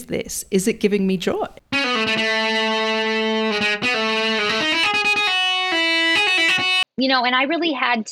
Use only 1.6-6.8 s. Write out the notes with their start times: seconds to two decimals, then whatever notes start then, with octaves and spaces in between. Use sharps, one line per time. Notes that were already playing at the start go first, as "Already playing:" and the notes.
1.73 C#4
1.84 B3
1.95 A3
2.07 A3
2.17 A3
3.51 G#3
3.61 G#3
3.83 B3
3.94 A3
4.39 G#3
4.49 A3
4.60 D#4
4.72 E4
4.83 G#4
4.94 G#4
5.05 G#4
5.16 G#4
5.27 F#4
5.72 E4
6.15 G#4
6.27 F#4
6.38 E4
6.48 F#4
6.59 F#4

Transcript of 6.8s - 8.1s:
You know, and I really had